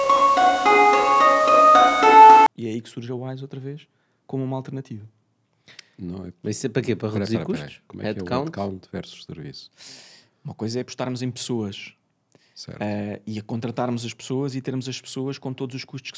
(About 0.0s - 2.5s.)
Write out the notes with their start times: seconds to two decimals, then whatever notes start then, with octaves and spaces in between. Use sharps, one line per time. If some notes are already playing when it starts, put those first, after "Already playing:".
Already playing: C#5
0.09 C#6
0.37 F#5
0.66 G#4
0.93 C#5
1.20 D#5
1.47 D#5
1.75 F#5
2.03 A4
2.30 A4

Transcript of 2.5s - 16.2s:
E é aí que surge a Wise outra vez como uma alternativa. Não é... Mas isso é para quê? Para reduzir custos? Como é que é o headcount versus serviço? Uma coisa é apostarmos em pessoas. Eh, e a contratarmos as pessoas e termos as pessoas com todos os custos que